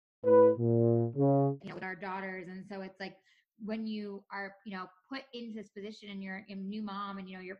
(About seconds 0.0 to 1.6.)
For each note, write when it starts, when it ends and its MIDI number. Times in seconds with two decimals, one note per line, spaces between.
0.24 0.51 45
0.24 0.51 71
0.58 1.07 46
1.16 1.49 49